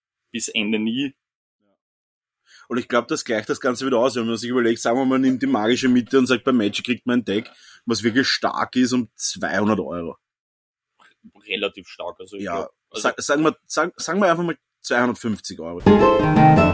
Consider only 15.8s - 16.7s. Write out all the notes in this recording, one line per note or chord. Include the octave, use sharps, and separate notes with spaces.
G#3 F4 G#4 A4 G#5
E4 A4 C5
D#3 D#4
C3 D#3 A3
F2 D3 A4 E5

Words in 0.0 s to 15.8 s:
bis Ende nie. Und ich glaube, das gleicht das Ganze wieder aus, wenn man sich überlegt, sagen wir mal, man nimmt die magische Mitte und sagt, bei Magic kriegt man ein Deck, was wirklich stark ist, um 200 Euro. Relativ stark. Also Ja, glaub, also Sa- sagen wir, sagen, sagen wir einfach mal 250 Euro.